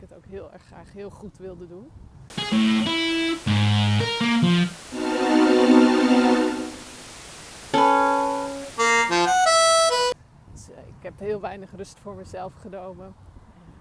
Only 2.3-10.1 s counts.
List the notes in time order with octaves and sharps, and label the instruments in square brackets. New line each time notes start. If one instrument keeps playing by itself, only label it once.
[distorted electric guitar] G#4
A2
E4
G#2
A#4
A#3
F3
[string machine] B3 C4 D#4 F#4 A5 F6
[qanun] C#4 [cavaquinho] A4 B4
[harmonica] A#3
F3
F#5
E5
B4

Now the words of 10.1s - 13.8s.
Dus uh, ik heb heel weinig rust voor mezelf genomen.